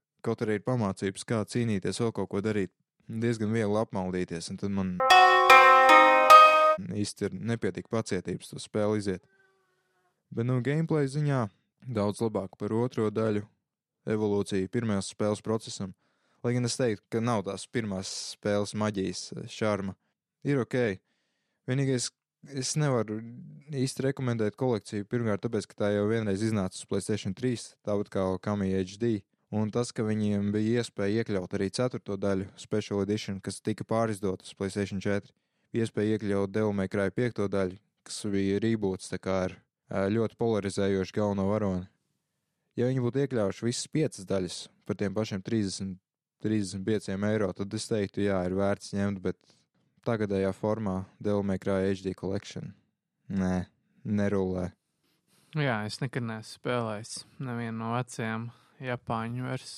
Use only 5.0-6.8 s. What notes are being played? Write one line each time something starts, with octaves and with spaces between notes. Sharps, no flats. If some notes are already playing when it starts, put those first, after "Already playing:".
Already playing: C4
F#4
C4
D#4
D#4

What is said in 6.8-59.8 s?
īsti ir nepietiek pacietības to spēli iziet. Bet, nu, gameplay ziņā daudz labāk par otro daļu evolūciju, pirmās spēles procesam. Lai gan es teiktu, ka nav tās pirmās spēles maģijas šarma. Ir ok. Vienīgais, es nevaru īsti rekomendēt kolekciju. Pirmkārt, tāpēc, ka tā jau vienreiz iznāca uz Playstation 3, tāpat kā Kami HD. Un tas, ka viņiem bija iespēja iekļaut arī ceturto daļu Special Edition, kas tika pārizdota uz Playstation 4, iespēja iekļaut May Cry 5 daļu, kas bija kā ar ā, ļoti polarizējošu galveno varoni. Ja viņi būtu iekļāvuši visas piecas daļas par tiem pašiem 30, 35 eiro, tad es teiktu, jā, ir vērts ņemt, bet tagadējā formā Cry HD Collection. Nē, nerulē. Jā, es nekad neesmu spēlējis nevienu no vecajām Japāņu